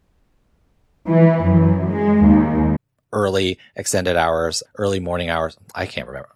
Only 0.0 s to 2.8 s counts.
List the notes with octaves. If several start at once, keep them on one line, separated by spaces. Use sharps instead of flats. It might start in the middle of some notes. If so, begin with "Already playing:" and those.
E3
F#2
G#3
D#2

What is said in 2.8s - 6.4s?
early extended hours, early morning hours. I can't remember.